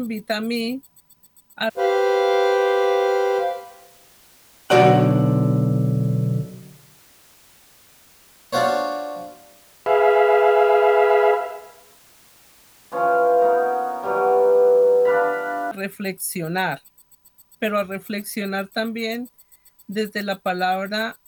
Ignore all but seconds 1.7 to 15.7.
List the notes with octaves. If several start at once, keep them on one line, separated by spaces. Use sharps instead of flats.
G4 B4 C5 F5
B1 D3 E3 F#4 D5 F#5
D4 F4 F#4 C5 C#5
G#4 B4 E5 F5
E3 F3 C#4
B3 D#4 A#4
E3 F#3 G3
D4 B4 F5 B5